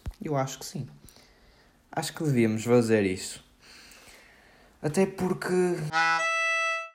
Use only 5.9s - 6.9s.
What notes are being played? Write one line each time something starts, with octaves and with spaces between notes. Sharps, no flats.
E3
E5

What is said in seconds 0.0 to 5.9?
Eu acho que sim. Acho que devíamos fazer isso. Até porque,